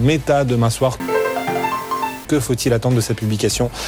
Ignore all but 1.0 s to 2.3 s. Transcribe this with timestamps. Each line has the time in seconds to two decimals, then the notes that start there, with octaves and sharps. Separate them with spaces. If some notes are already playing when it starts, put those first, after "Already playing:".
Already playing: C3 F3 A3 C4
1.08 A4
1.14 C5
1.25 C5
1.36 F5
1.47 C3 F3 A3 G5
1.55 F5
1.63 A5
1.72 C6
1.91 C6
2.02 A5